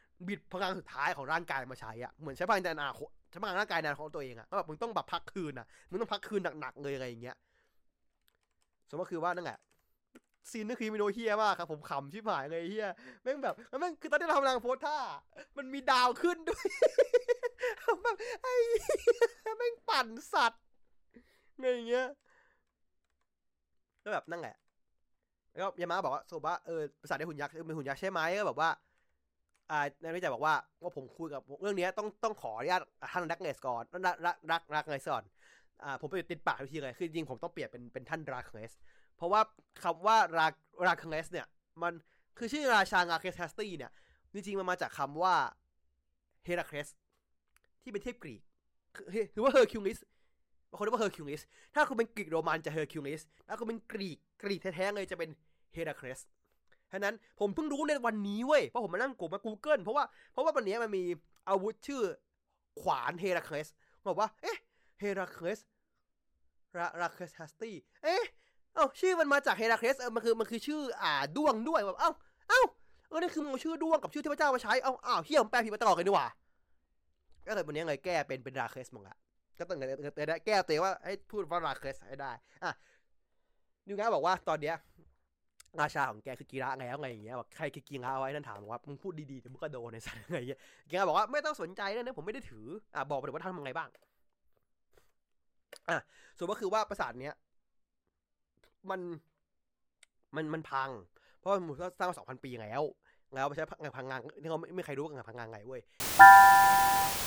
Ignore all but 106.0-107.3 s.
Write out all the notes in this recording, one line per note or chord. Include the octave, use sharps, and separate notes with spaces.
G5 B5 F6 G6 A6